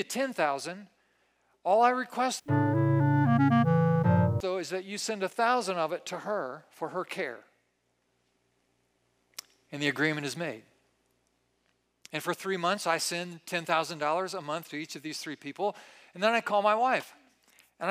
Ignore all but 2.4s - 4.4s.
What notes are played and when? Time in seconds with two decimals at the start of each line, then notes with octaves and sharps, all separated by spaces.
2.48 A2 C#3 D4
2.74 E4
3.00 D4
3.26 A#3
3.39 C#4
3.50 A#3
3.64 E3
4.03 G2 A#2 F3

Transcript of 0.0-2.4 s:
10,000. All I request